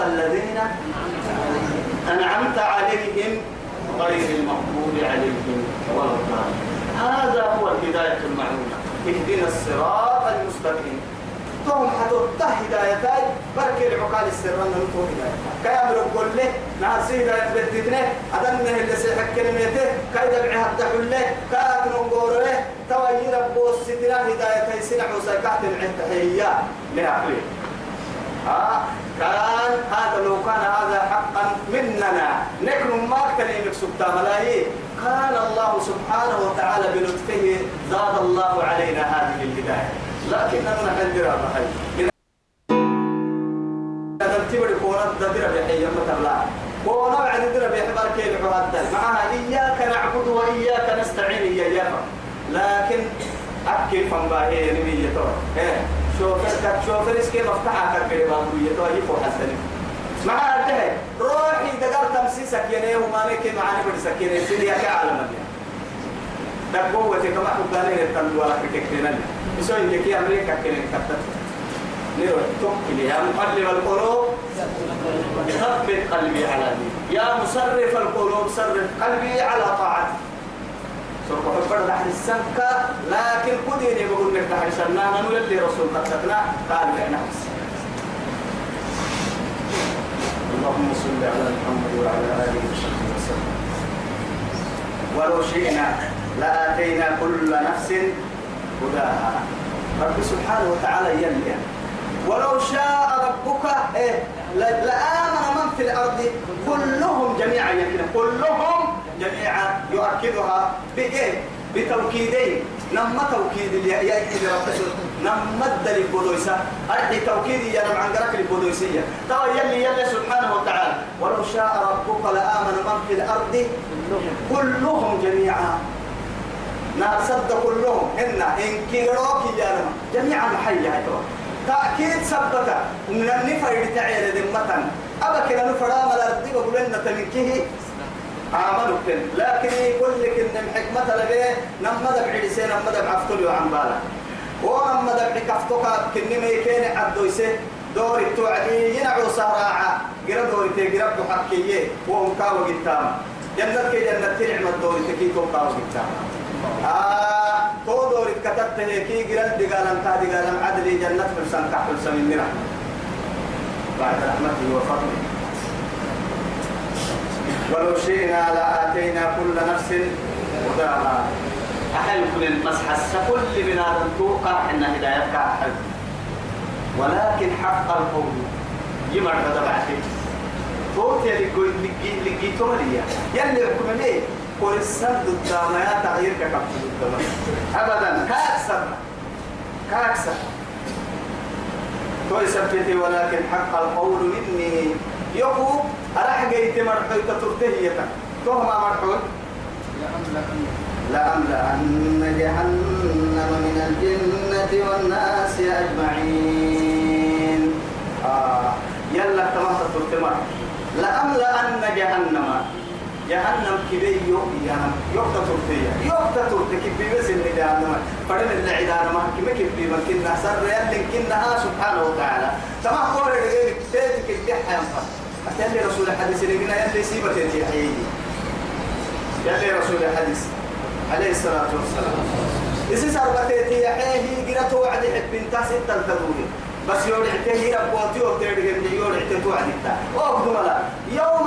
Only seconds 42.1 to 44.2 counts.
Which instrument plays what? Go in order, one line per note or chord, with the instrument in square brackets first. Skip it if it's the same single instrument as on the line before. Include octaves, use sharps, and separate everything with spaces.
[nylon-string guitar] D#3 A3 D#4 F#4 B4